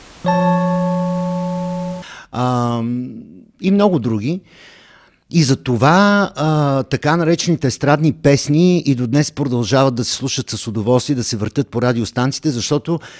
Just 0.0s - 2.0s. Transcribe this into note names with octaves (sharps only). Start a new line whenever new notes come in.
F3 C#5 A5